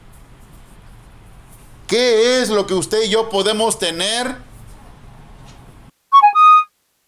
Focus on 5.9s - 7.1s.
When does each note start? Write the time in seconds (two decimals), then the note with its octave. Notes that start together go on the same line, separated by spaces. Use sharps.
6.12 C#6
6.23 G#5
6.34 D#6